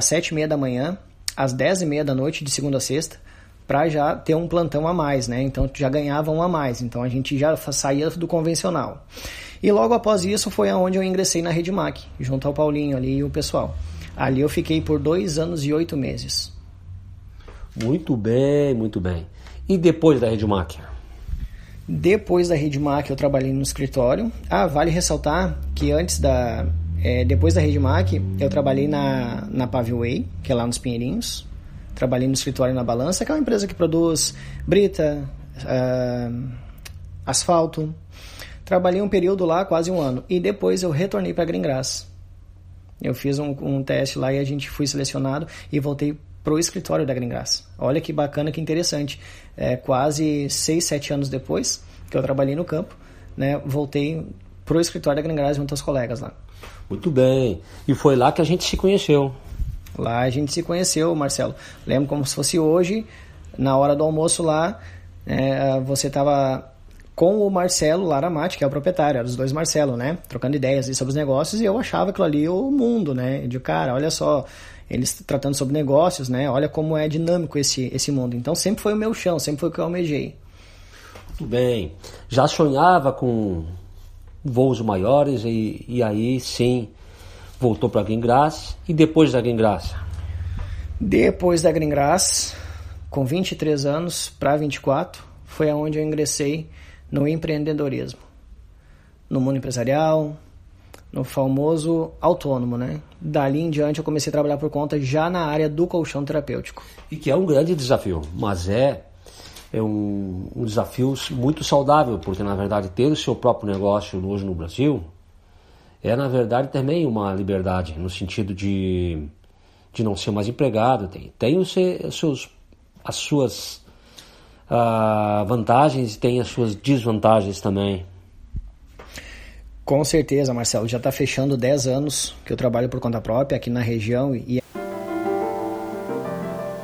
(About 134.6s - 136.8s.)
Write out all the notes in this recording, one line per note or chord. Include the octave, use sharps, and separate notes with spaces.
G3 F4
A2 E4
A2 F4
G3 G4
G3 A4
A2
A2
G3
C3 A#4
F2 D5
G3 E5
F2 D5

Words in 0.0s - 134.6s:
sete e meia da manhã às dez e meia da noite, de segunda a sexta, para já ter um plantão a mais, né? Então já ganhava um a mais, então a gente já saía do convencional. E logo após isso foi aonde eu ingressei na Rede Mac, junto ao Paulinho ali e o pessoal. Ali eu fiquei por dois anos e oito meses. Muito bem, muito bem. E depois da Rede Mac? Depois da Rede Mac eu trabalhei no escritório. Ah, vale ressaltar que antes da... É, depois da Rede Mac eu trabalhei na, na Paveway, que é lá nos Pinheirinhos. Trabalhei no escritório na Balança, que é uma empresa que produz brita, uh, asfalto. Trabalhei um período lá, quase um ano. E depois eu retornei para Green Grass. Eu fiz um, um, teste lá e a gente foi selecionado e voltei pro escritório da Green Grass. Olha que bacana, que interessante. É, quase seis, sete anos depois que eu trabalhei no campo, né, voltei pro escritório da Green Grass junto aos colegas lá. Muito bem. E foi lá que a gente se conheceu. Lá a gente se conheceu, Marcelo. Lembro como se fosse hoje, na hora do almoço lá, é, você estava com o Marcelo Laramate, que é o proprietário, eram os dois Marcelo, né? Trocando ideias sobre os negócios e eu achava aquilo ali o mundo, né? De cara, olha só, eles tratando sobre negócios, né? Olha como é dinâmico esse, esse mundo. Então sempre foi o meu chão, sempre foi o que eu almejei. Muito bem. Já sonhava com voos maiores e, e aí sim voltou para a Green Grass e depois da Green Grass? Depois da Green Grass, com 23 anos para 24, foi aonde eu ingressei no empreendedorismo, no mundo empresarial, no famoso autônomo, né? Dali em diante eu comecei a trabalhar por conta já na área do colchão terapêutico. E que é um grande desafio, mas é, é um, um desafio muito saudável, porque na verdade ter o seu próprio negócio hoje no Brasil é na verdade também uma liberdade, no sentido de, de não ser mais empregado, tem, tem os seus, as suas uh, vantagens e tem as suas desvantagens também. Com certeza, Marcelo. Já está fechando 10 anos que eu trabalho por conta própria aqui na região e